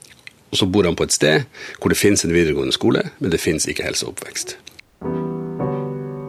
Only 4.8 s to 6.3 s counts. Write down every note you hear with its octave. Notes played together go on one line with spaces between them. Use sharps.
F#2 E3 G3 B3
D3 G3 B3 F#4 C#5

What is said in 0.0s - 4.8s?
Og Så bor han på et sted hvor det finnes en videregående skole, men det finnes ikke helse og oppvekst.